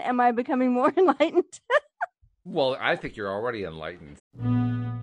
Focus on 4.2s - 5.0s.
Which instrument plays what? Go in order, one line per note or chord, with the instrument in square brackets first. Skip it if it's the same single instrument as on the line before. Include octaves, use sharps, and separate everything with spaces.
[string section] A#1 B3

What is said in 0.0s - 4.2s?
Am I becoming more enlightened? Well, I think you're already enlightened.